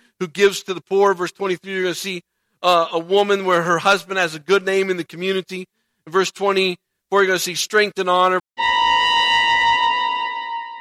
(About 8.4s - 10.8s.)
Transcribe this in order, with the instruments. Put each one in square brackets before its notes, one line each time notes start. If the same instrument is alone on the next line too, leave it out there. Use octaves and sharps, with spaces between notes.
[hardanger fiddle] A#5 B5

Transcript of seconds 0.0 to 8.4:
who gives to the poor. Verse 23, you're going to see uh, a woman where her husband has a good name in the community. In verse 24, you're going to see strength and honor.